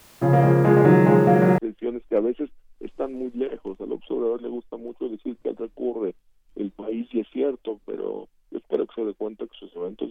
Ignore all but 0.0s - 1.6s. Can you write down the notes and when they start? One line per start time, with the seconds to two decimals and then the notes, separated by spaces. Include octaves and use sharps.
0.21 C#3 F3
0.33 A#3
0.43 F3 G#3
0.65 F3 G#3
0.76 G#3
0.85 D#3 F#3
1.06 F3 G#3
1.27 F#3 A#3
1.42 F#3